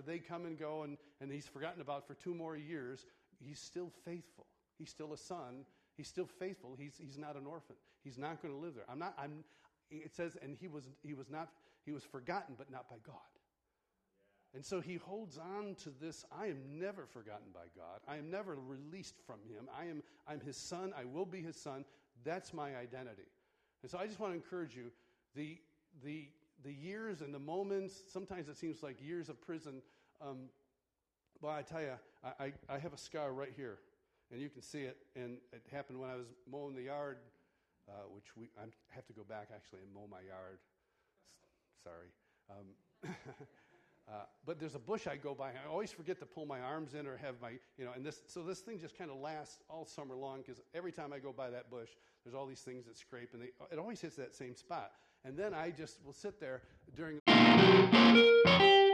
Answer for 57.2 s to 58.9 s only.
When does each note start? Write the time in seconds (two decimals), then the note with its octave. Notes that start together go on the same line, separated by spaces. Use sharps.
57.28 B2 D#3 G#3 A#3 D#4 F4
57.56 B2 F#3 F#4 G4
57.92 A#3 G#4 C5 C#5
58.15 A#4
58.45 F2 C#5
58.60 G4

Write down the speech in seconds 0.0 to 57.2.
they come and go and, and he's forgotten about for two more years, he's still faithful. He's still a son. He's still faithful. He's, he's not an orphan. He's not going to live there. I'm not, I'm, it says, and he was, he was not, he was forgotten, but not by God. And so he holds on to this I am never forgotten by God. I am never released from him. I am I'm his son. I will be his son. That's my identity. And so I just want to encourage you the, the, the years and the moments, sometimes it seems like years of prison. Um, but I tell you, I, I, I have a scar right here, and you can see it. And it happened when I was mowing the yard uh, which we, I have to go back actually and mow my yard. Sorry. Um, uh, but there's a bush I go by. I always forget to pull my arms in or have my, you know, and this, so this thing just kind of lasts all summer long because every time I go by that bush, there's all these things that scrape and they, it always hits that same spot. And then I just will sit there during